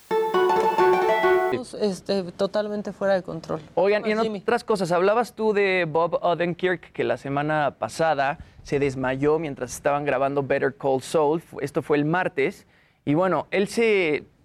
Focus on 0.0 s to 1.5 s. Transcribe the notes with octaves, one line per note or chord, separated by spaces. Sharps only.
A4
F#4 B5
A5
A4
A5
F#4 A5
G5
A4
E5
F#4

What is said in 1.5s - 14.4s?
estamos este, totalmente fuera de control. Oigan, y en Jimmy. otras cosas, hablabas tú de Bob Odenkirk, que la semana pasada se desmayó mientras estaban grabando Better Call Saul. Esto fue el martes. Y bueno, él se,